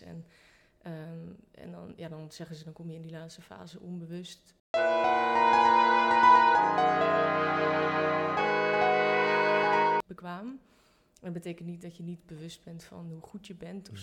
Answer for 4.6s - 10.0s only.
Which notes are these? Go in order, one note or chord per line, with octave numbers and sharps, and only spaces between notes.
A#2 A#3 E4 B4 E5
F#5
A#5
G#5
A#5
A#5
B5
A#5
F#2 D#3 G#3 G#5
F#5
E5
D#3 G#3 D#4 F#4 B4 G#5
G#5
F#5
A#5
G#5
A#5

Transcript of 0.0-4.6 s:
En, ehm, en dan, ja, dan zeggen ze, dan kom je in die laatste fase onbewust